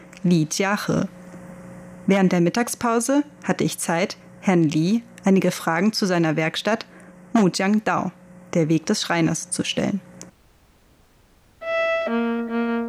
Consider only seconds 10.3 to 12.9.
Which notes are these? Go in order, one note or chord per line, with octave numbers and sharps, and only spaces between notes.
E5
A#3
A#3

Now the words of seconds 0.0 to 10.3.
Li Jiahe. Während der Mittagspause hatte ich Zeit, Herrn Li einige Fragen zu seiner Werkstatt Mujiang Dao, der Weg des Schreiners, zu stellen.